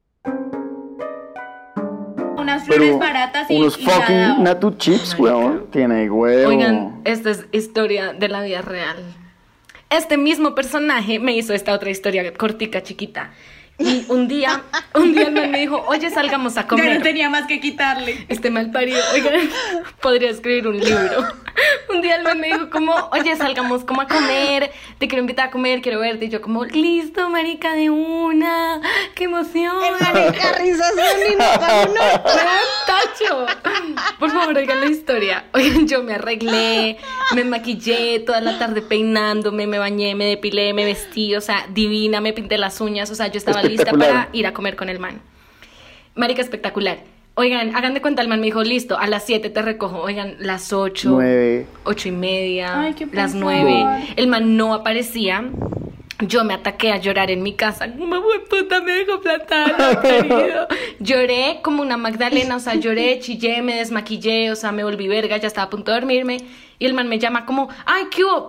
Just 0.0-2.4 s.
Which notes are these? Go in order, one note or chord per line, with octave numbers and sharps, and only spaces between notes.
C4 C#4 B4 G5
C#4 G#4 A#4
B4 D5 D#5
F#5 B5
G3 G#3 D4 D5
C4 D4 F4 A4 D#5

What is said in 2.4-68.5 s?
unas flores Pero baratas y, unos y fucking natu chips, weón. Tiene huevo. Oigan, esta es historia de la vida real. Este mismo personaje me hizo esta otra historia cortica, chiquita. Y un día, un día el man me dijo, oye, salgamos a Ya comer. no tenía más que quitarle. Este mal parido, oigan, podría escribir un libro. Un día el man me dijo como, oye, salgamos como a comer, te quiero invitar a comer, quiero verte. Y yo como, listo, marica, de una, qué emoción. Marica, risas. Tacho. Por favor, oigan la historia. Oigan, yo me arreglé, me maquillé toda la tarde peinándome, me bañé, me depilé, me vestí, o sea, divina, me pinté las uñas, o sea, yo estaba lista para ir a comer con el man. Marica, espectacular. Oigan, hagan de cuenta, el man me dijo, listo, a las 7 te recojo. Oigan, las 8, Nueve. 8 y media, Ay, qué las pesar. 9. El man no aparecía. Yo me ataqué a llorar en mi casa. Como puta me dejó plantada, querido. Lloré como una Magdalena, o sea, lloré, chillé, me desmaquillé, o sea, me volví verga, ya estaba a punto de dormirme. Y el man me llama como, ay, ¿qué hubo?